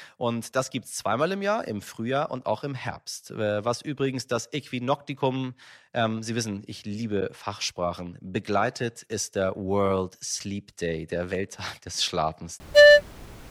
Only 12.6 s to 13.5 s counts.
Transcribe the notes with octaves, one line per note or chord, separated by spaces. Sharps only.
D5